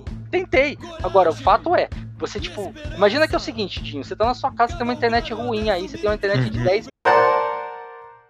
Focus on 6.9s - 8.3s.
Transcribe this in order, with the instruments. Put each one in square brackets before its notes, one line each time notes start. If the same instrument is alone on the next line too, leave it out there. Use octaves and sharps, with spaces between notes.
[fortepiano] A#4 C5 D5 F#5 A5